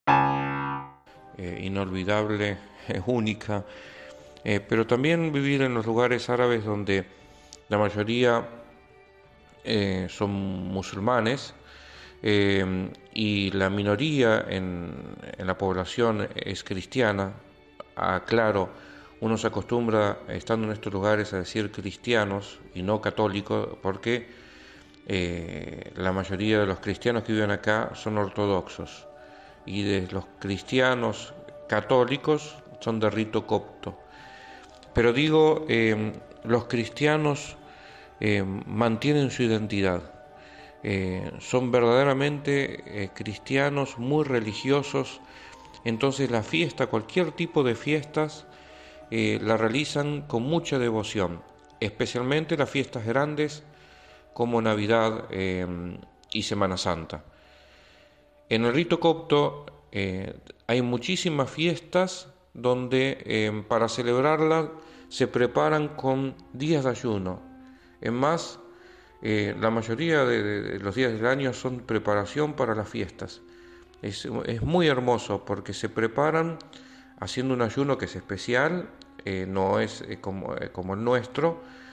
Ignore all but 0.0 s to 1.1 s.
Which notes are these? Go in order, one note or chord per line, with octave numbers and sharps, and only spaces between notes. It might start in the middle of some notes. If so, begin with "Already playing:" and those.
C#2 G#5 A5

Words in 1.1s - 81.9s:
inolvidable, única. pero también vivir en los lugares árabes donde la mayoría eh, son musulmanes eh, y la minoría en, la población es cristiana. Aclaro, uno se acostumbra, estando en estos lugares, a decir cristianos y no católicos, porque eh, la mayoría de los cristianos que viven acá son ortodoxos y de los cristianos católicos son de rito copto. Pero digo, los cristianos eh, mantienen su identidad. Eh, son verdaderamente eh, cristianos, muy religiosos. Entonces la fiesta, cualquier tipo de fiestas, la realizan con mucha devoción, especialmente las fiestas grandes como Navidad y Semana Santa. En el rito copto hay muchísimas fiestas donde para celebrarlas se preparan con días de ayuno, es más, eh, la mayoría de, los días del año son preparación para las fiestas. Es, muy hermoso porque se preparan haciendo un ayuno que es especial, eh, no es eh, como, como, el nuestro.